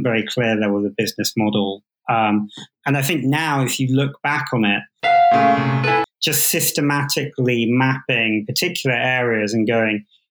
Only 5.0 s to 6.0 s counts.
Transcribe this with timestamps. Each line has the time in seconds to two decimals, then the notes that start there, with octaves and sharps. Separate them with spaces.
5.04 F5 F#5 B6
5.31 A#2 C#3 A3
5.57 C3
5.84 E4 A4 B4 G#5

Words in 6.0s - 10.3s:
just systematically mapping particular areas and going,